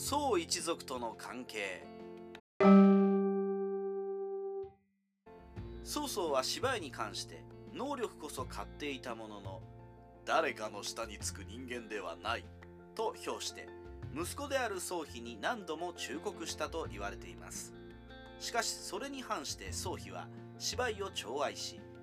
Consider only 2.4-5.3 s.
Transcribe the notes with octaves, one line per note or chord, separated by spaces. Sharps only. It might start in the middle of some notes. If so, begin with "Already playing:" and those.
G3 G4 D#5 G5